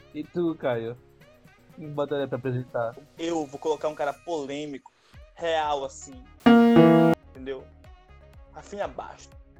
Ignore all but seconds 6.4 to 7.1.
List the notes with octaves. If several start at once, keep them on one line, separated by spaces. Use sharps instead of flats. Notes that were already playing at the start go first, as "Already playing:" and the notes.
A#3
E3